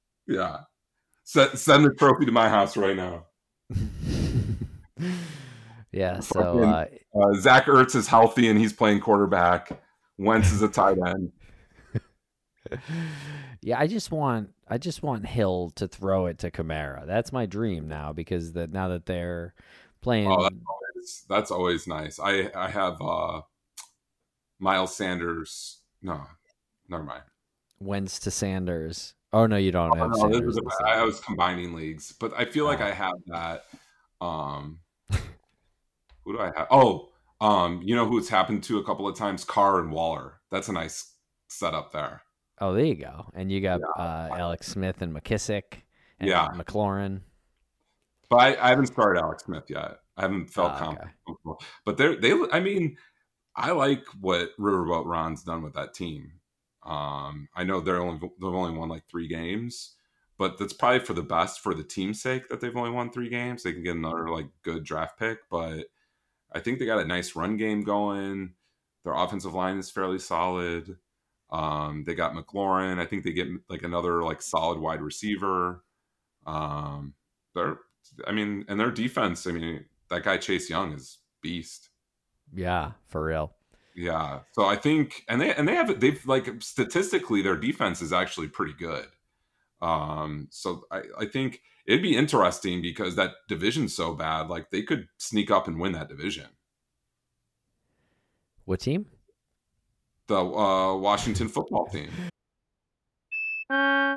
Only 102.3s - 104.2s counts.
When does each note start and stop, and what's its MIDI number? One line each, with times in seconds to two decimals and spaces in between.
103.32 103.62 100
103.70 104.13 61
103.70 104.12 91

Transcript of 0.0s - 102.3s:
Yeah. Send, send the trophy to my house right now. yeah. So uh, Uh, Zach Ertz is healthy and he's playing quarterback. Wentz is a tight end. Yeah, I just want I just want Hill to throw it to Kamara. That's my dream now because that now that they're playing. Oh, that's always, that's always nice. I I have uh, Miles Sanders. No, never mind. Wentz to Sanders. Oh no, you don't have Oh, no, was a- I was combining leagues, but I feel like Oh. I have that. Um, who do I have? Oh, um, you know who's happened to a couple of times? Carr and Waller. That's a nice setup there. Oh, there you go. And you got uh, Alex Smith and McKissic and Yeah. McLaurin. But I, I haven't started Alex Smith yet. I haven't felt Ah, confident. But they're they. I mean, I like what Riverboat Ron's done with that team. Um, I know they're only they've only won like three games, but that's probably for the best for the team's sake that they've only won three games. They can get another like good draft pick, but I think they got a nice run game going. Their offensive line is fairly solid. Um, they got McLaurin. I think they get like another like solid wide receiver. Um, they're, I mean, and their defense. I mean, that guy Chase Young is beast. Yeah, for real. Yeah. So I think, and they and they have they've like statistically their defense is actually pretty good. Um, so I, I think it'd be interesting because that division's so bad. Like they could sneak up and win that division. What team? The uh, Washington football team.